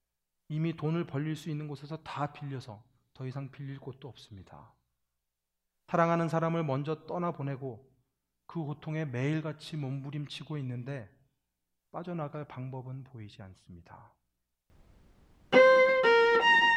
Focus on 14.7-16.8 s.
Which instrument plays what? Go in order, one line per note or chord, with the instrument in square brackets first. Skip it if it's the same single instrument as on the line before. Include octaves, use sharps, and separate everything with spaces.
[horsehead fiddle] C5
A#4
A#5